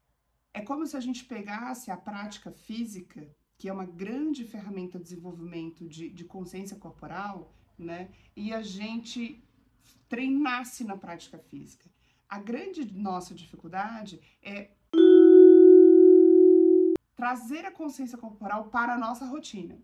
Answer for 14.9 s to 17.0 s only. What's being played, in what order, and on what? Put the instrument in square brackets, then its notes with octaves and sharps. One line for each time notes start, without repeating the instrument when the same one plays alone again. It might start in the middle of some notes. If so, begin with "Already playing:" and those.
[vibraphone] E4 F#4